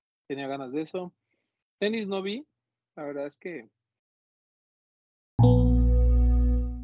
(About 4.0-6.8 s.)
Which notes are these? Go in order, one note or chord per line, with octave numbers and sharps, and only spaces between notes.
A#1 B3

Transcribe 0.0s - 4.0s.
tenía ganas de eso. Tenis no vi. La verdad es que